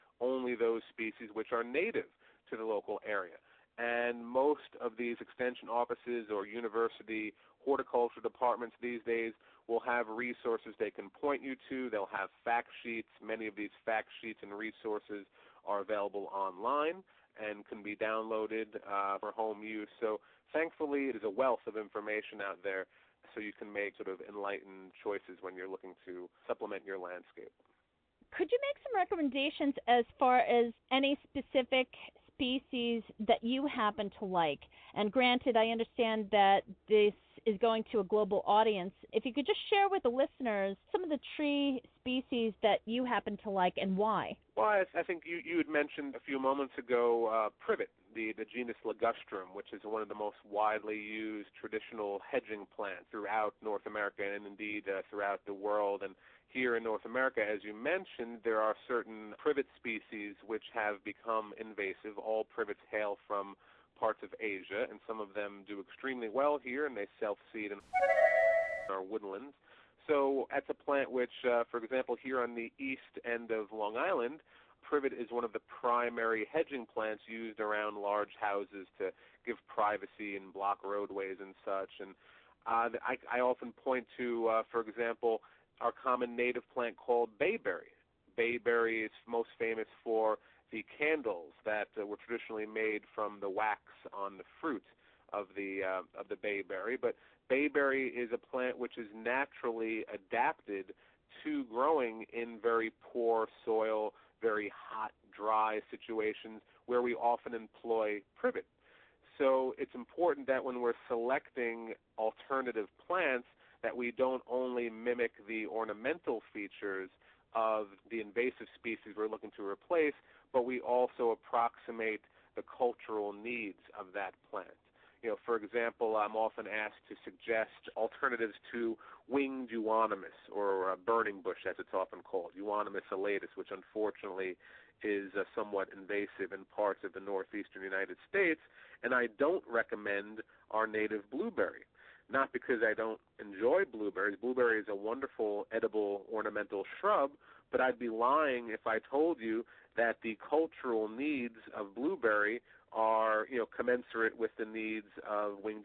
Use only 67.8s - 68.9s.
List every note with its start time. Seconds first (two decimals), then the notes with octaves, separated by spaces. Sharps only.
67.94 F#5
68.01 C#5
68.08 E5
68.15 D#5
68.23 E5